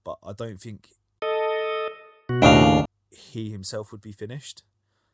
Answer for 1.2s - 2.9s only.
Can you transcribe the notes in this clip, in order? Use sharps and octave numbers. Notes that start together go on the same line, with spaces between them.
A4 D#5
B2 F#4
D#2 A2 C#3 D4 F5